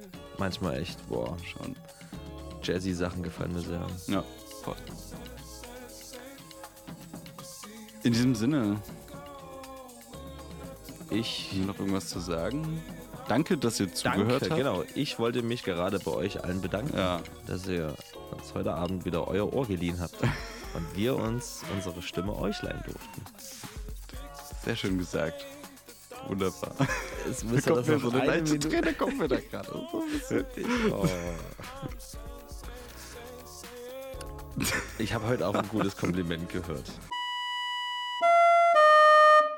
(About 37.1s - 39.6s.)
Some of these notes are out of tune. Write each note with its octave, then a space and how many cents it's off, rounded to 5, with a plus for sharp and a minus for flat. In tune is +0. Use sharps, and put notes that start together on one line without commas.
B5 -10
F5 -35
D#5 -30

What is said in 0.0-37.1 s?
Manchmal echt, boah. schon. Jazzy Sachen gefallen mir sehr. Ja, voll. In diesem Sinne, Ich noch irgendwas zu sagen? Danke, dass ihr zugehört Danke, habt. genau. Ich wollte mich gerade bei euch allen bedanken, Ja. dass ihr uns heute Abend wieder euer Ohr geliehen habt und wir uns unsere Stimme euch leihen durften. Sehr schön gesagt. Wunderbar. Es müsste kommt das mir so eine leichte Träne kommt mir da gerade. So. Oh. Ich habe heute auch ein gutes Kompliment gehört.